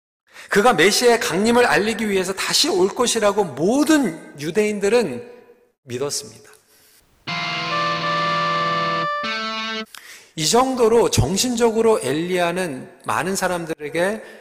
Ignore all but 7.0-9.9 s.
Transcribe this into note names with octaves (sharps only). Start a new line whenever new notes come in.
E3 F4
D5
D5
A3